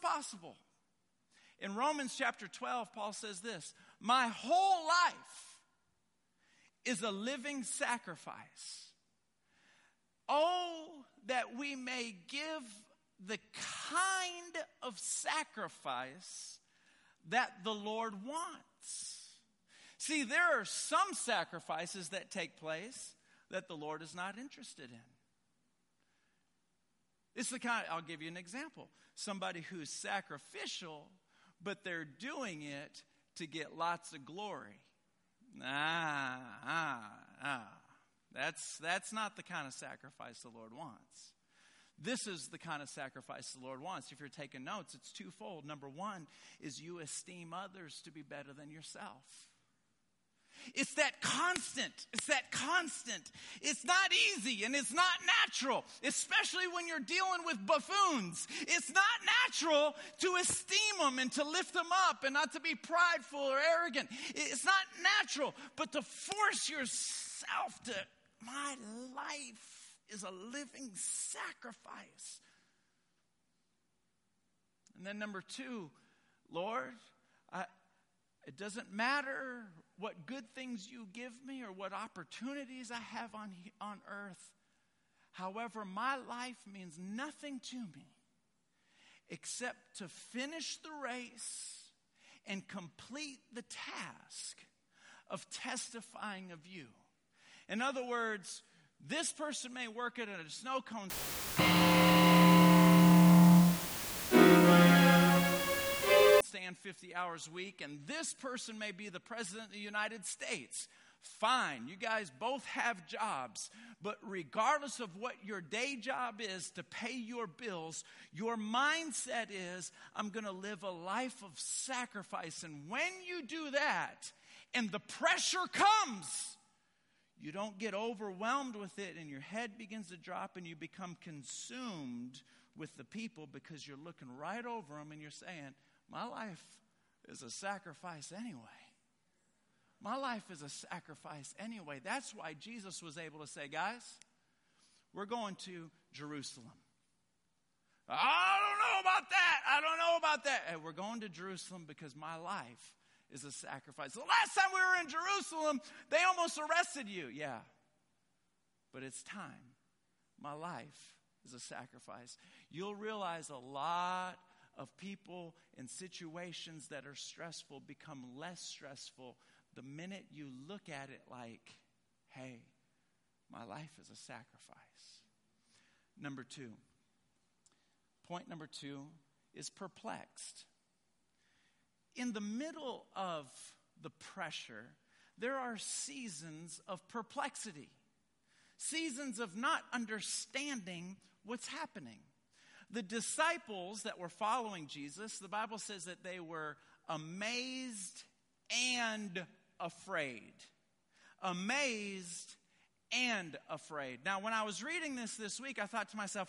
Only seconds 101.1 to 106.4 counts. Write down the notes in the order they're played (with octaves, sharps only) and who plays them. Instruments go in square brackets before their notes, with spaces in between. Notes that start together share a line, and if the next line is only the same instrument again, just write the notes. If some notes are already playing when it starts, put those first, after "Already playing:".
[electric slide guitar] F3 D#4 C5
[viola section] F3 G#3 B3 D#4 E4 F#4
F3 C#4 G#5
C#5
G4 G#4 C5 D5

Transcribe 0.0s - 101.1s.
possible. In Romans chapter 12, Paul says this My whole life is a living sacrifice. Oh, that we may give the kind of sacrifice that the Lord wants. See, there are some sacrifices that take place that the Lord is not interested in. It's the kind, I'll give you an example. Somebody who's sacrificial, but they're doing it to get lots of glory. Ah, ah, ah. That's, that's not the kind of sacrifice the Lord wants. This is the kind of sacrifice the Lord wants. If you're taking notes, it's twofold. Number one is you esteem others to be better than yourself. It's that constant. It's that constant. It's not easy and it's not natural, especially when you're dealing with buffoons. It's not natural to esteem them and to lift them up and not to be prideful or arrogant. It's not natural, but to force yourself to, my life is a living sacrifice. And then number two, Lord, I, it doesn't matter what good things you give me or what opportunities I have on, on earth. However, my life means nothing to me except to finish the race and complete the task of testifying of you. In other words, this person may work at a snow cone